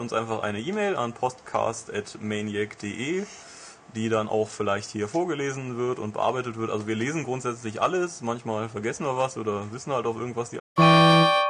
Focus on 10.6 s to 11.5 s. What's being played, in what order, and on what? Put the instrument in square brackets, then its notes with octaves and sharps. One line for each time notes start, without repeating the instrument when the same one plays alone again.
[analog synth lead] E3 [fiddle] D5 G5 [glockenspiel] C#6 D#7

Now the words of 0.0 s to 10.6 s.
uns einfach eine E-Mail an podcast.maniac.de die dann auch vielleicht hier vorgelesen wird und bearbeitet wird. Also wir lesen grundsätzlich alles, manchmal vergessen wir was oder wissen halt auf irgendwas die